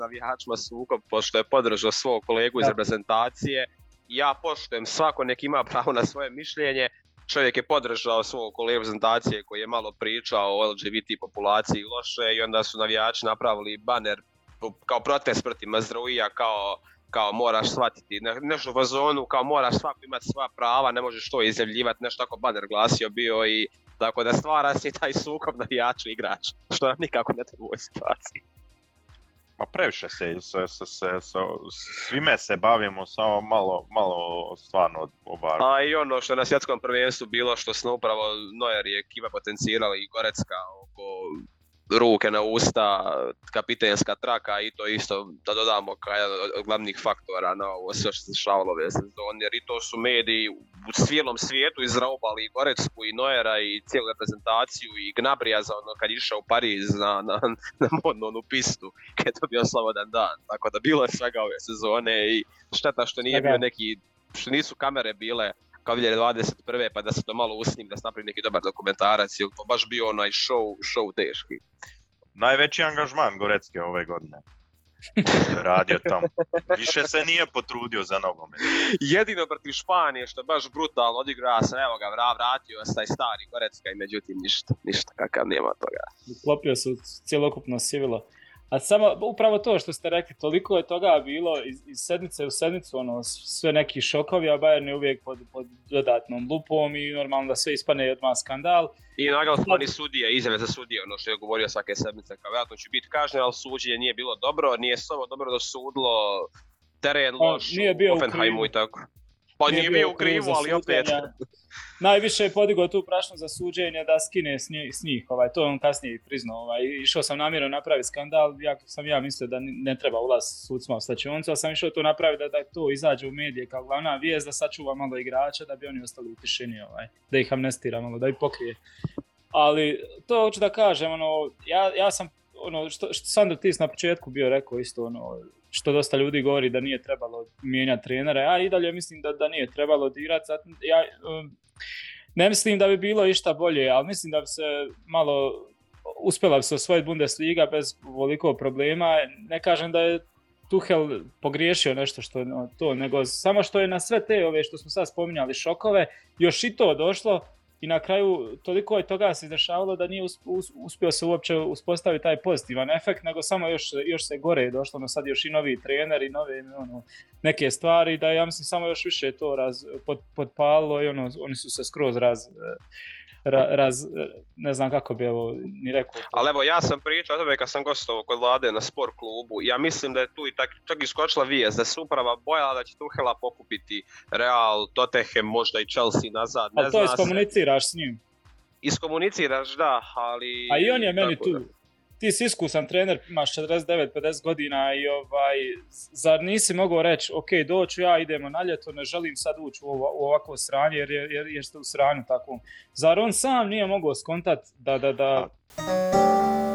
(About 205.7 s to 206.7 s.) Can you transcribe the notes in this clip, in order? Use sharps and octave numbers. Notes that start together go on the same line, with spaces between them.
D#4
F#3
D2 G3 G4
D2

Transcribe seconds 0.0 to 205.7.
navijačima sukob pošto je podržao svog kolegu iz reprezentacije. Ja poštujem svako nek ima pravo na svoje mišljenje. Čovjek je podržao svog kolegu reprezentacije koji je malo pričao o LGBT populaciji loše i onda su navijači napravili baner kao protest protiv Mazrouija, kao kao moraš shvatiti nešto u fazonu, kao moraš svako imati sva prava, ne možeš to izjavljivati, nešto tako baner glasio bio i tako da stvara se taj sukob navijača igrač, što nam nikako ne treba u ovoj situaciji. Pa previše se, se, se, se, svime se bavimo, samo malo, malo stvarno obavi. A i ono što je na svjetskom prvenstvu bilo što smo upravo Nojer je Kiva potencirali i Gorecka oko ruke na usta, kapitenska traka i to isto da dodamo kao jedan od glavnih faktora na ovo sve što se dešavalo ove sezone, jer i to su mediji u cijelom svijetu izraubali i Gorecku i Noera i cijelu reprezentaciju i Gnabrija za ono kad išao u Pariz na, na, na modnu onu pistu kad je to bio slobodan dan, tako da bilo je svega ove sezone i šteta što nije bio neki, što nisu kamere bile kao 2021. pa da se to malo usnim, da se napravi neki dobar dokumentarac, ili to baš bio onaj show, show teški. Najveći angažman Gorecke ove godine. radio tamo. Više se nije potrudio za nogomet. Jedino protiv Španije što je baš brutalno odigrao sam, evo ga, vratio se taj stari Gorecka i međutim ništa, ništa kakav nema toga. Uklopio se u cijelokupno sivilo. A samo upravo to što ste rekli, toliko je toga bilo iz, iz sedmice u sedmicu, ono, sve neki šokovi, a Bayern je uvijek pod, pod dodatnom lupom i normalno da sve ispane odmah skandal. I naravno ni sudije, izjave za sudije, ono što je govorio svake sedmice, kao vjerojatno će biti kažnjen, ali suđenje nije bilo dobro, nije samo dobro dosudilo teren pa, loš nije bio u Offenheimu i tako. Pa nije bio u krivu, ali opet. Najviše je podigao tu prašnu za suđenje da skine s njih, s njih ovaj, to on kasnije priznao. Ovaj. Išao sam namjerno napraviti skandal, ja sam ja mislio da ne treba ulaz sucima u stačionicu, ali sam išao to napraviti da, da to izađe u medije kao glavna vijest, da sačuva malo igrača, da bi oni ostali u tišini, ovaj, da ih amnestira malo, da ih pokrije. Ali to hoću da kažem, ono, ja, ja sam ono, što, što Sandro Tis na početku bio rekao isto, ono, što dosta ljudi govori da nije trebalo mijenjati trenera, ja i dalje mislim da, da nije trebalo dirati, ja um, ne mislim da bi bilo išta bolje, ali mislim da bi se malo uspjela bi se osvojiti Bundesliga bez veliko problema, ne kažem da je Tuhel pogriješio nešto što no, to, nego samo što je na sve te ove što smo sad spominjali šokove, još i to došlo, i na kraju toliko je toga se izdešavalo da nije uspio se uopće uspostaviti taj pozitivan efekt, nego samo još, još se gore je došlo, no sad još i novi trener i nove ono, neke stvari, da ja mislim samo još više to raz, pod, podpalo i ono, oni su se skroz raz, raz, ne znam kako bi ovo ni rekao. Ali evo, ja sam pričao o tome kad sam gostovao kod Vlade na sport klubu. Ja mislim da je tu i tak, čak iskočila vijest da se uprava bojala da će Tuhela pokupiti Real, Tottenham, možda i Chelsea nazad. Ne ali to iskomuniciraš s njim? Iskomuniciraš, da, ali... A i on je meni tu, ti si iskusan trener, imaš 49-50 godina i ovaj, zar nisi mogao reći, ok, doću ja, idemo na ljeto, ne želim sad ući u, u ovako sranje jer, jer, jer ste u sranju takvom. Zar on sam nije mogao skontat da... da, da...